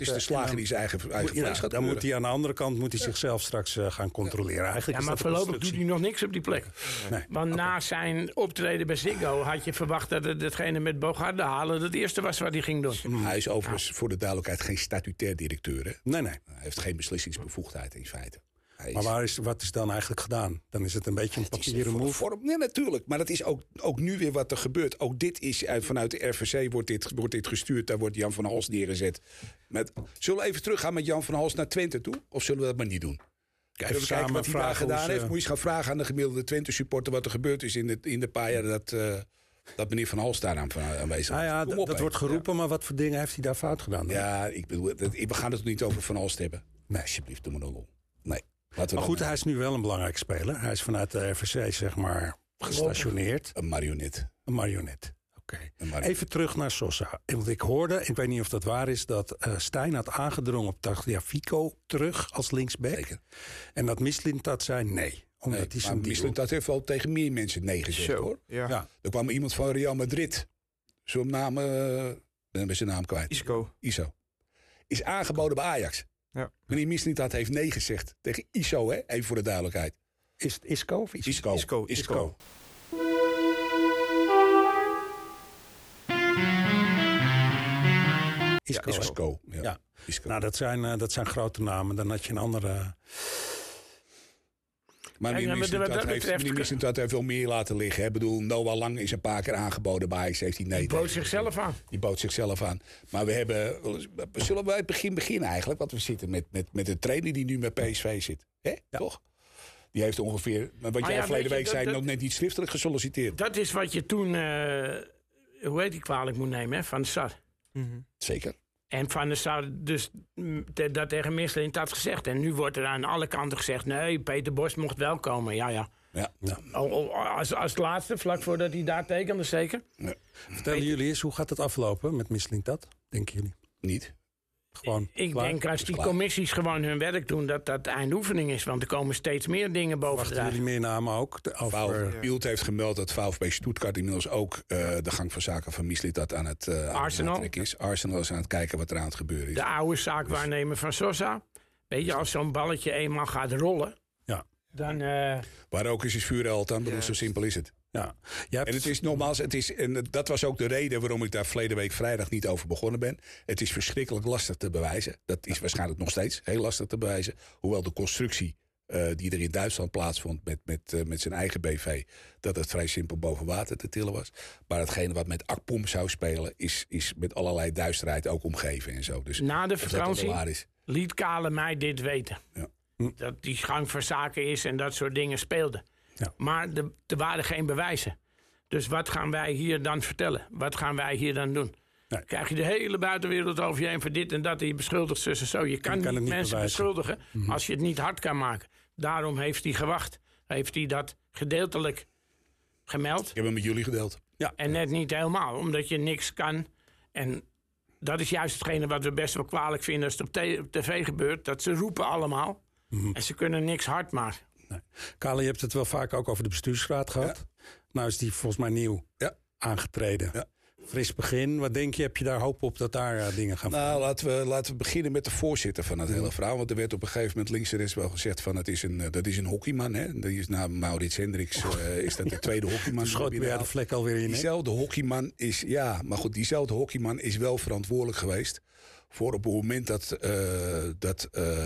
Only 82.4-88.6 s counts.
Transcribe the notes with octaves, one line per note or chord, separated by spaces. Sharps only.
E4 B4
G4
G4 G#4
F4
F#3
G#3
F#3
E4
C3
C#3
F#3
D#3
F4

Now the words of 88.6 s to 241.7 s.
Isco. Ja, Isco, Isco. Ja. Ja. Isco. Nou, dat zijn, eh, dat zijn grote namen. Dan had je een andere... maar meneer nou, Mislintat heeft, heeft veel meer laten liggen. Hè? Ik bedoel, Noah Lang is een paar keer aangeboden bij Ajax. Heeft hij nee Die bood zichzelf aan. Die bood zichzelf aan. Maar we hebben. Zullen we bij het begin beginnen eigenlijk? Want we zitten met, met, met de trainer die nu met PSV zit. hè? Toch? Die heeft ongeveer. Wat jij ja, verleden je, week dat- zei, dat- nog net niet schriftelijk gesolliciteerd. Dat is wat je toen, eh, hoe heet die kwalijk moet nemen, hè, van de Sar. Zeker. En Van der Sar dus mm, te- dat tegen Misselint had gezegd. En nu wordt er aan alle kanten gezegd... nee, Peter Bos mocht wel komen. Ja, ja. Ja. Al- al- Als, als laatste, vlak voordat hij daar tekende, zeker. ja. Vertellen jullie eens, hoe gaat het aflopen met Mislintat? Denken jullie? Niet. Gewoon Ik klaar? denk als die klaar. commissies gewoon hun werk doen... dat dat eindoefening is. Want er komen steeds meer dingen boven Wachten jullie meer namen ook? Over, heeft gemeld dat VfB Stuttgart inmiddels ook eh, de gang van zaken van aan het, eh, aan het Arsenal. natrekken is. Arsenal is aan het kijken wat er aan het gebeuren is. De oude zaakwaarnemer van Sosa. Weet je, als zo'n balletje eenmaal gaat rollen... ja. dan... eh, Waar ook is, is vuur altijd aan. Bedoel, Zo simpel is het. Ja. Hebt- En het is nogmaals, het is, en dat was ook de reden waarom ik daar verleden week vrijdag niet over begonnen ben. Het is verschrikkelijk lastig te bewijzen. Dat is waarschijnlijk nog steeds heel lastig te bewijzen. Hoewel de constructie eh, die er in Duitsland plaatsvond met, met, eh, met zijn eigen BV, dat het vrij simpel boven water te tillen was. Maar hetgene wat met Akpom zou spelen, is, is met allerlei duisterheid ook omgeven en zo. Dus Na de vakantie liet Kale mij dit weten. Ja. Dat die gang van zaken is en dat soort dingen speelden. Ja. Maar de- er waren geen bewijzen. Dus wat gaan wij hier dan vertellen? Wat gaan wij hier dan doen? Nee. Krijg je de hele buitenwereld over je heen voor dit en dat en je beschuldigt zus en zo. Je kan, niet mensen bewijzen. Mhm. beschuldigen als je het niet hard kan maken. Daarom heeft hij gewacht. heeft hij dat gedeeltelijk gemeld. Ik heb hem met jullie gedeeld. En net niet helemaal, omdat je niks kan. En dat is juist hetgene wat we best wel kwalijk vinden als het op, tv gebeurt. Dat ze roepen allemaal. En ze kunnen niks hard maken. Kale, je hebt het wel vaak ook over de bestuursraad gehad. Nou is die volgens mij nieuw Ja. aangetreden. Ja. Fris begin. Wat denk je? Heb je daar hoop op dat daar eh, dingen gaan Nou, laten we, laten we beginnen met de voorzitter van het hele verhaal. Want er werd op een gegeven moment links en rechts wel gezegd van... Het is een, eh, dat is een hockeyman. Hè? Die is na Maurits Hendricks eh, is dat de tweede hockeyman. Schoot weer de vlek alweer in. Diezelfde hockeyman is, ja, maar goed, diezelfde hockeyman is wel verantwoordelijk geweest. Voor op het moment dat, dat